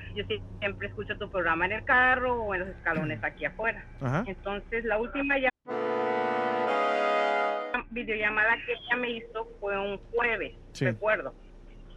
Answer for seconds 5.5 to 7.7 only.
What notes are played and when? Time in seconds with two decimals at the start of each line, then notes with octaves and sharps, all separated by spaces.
5.68 A#2 D3 A3 B3
6.67 G#3 B3 C#4 D#4 D#5 F5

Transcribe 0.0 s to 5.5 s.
yo siempre escucho tu programa en el carro o en los escalones aquí afuera. Entonces, la última